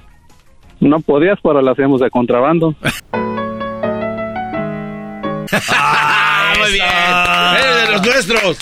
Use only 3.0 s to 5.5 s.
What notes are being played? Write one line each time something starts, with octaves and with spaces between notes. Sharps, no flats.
A2 F#3 A3 B4
C#5
C#5
A2 F#3 A3 D#5
E5
E5
F#5
D#3 G#3 E5
D#3 G#3 C#5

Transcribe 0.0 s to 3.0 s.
No podías, pero lo hacíamos de contrabando.